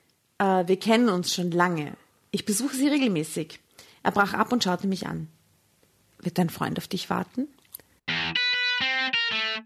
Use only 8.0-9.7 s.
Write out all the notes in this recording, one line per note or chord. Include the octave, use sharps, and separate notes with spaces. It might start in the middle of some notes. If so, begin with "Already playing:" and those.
E2
B4
B4
C4
A#4
A3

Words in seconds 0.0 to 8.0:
Äh, wir kennen uns schon lange. Ich besuche sie regelmäßig. Er brach ab und schaute mich an. Wird dein Freund auf dich warten?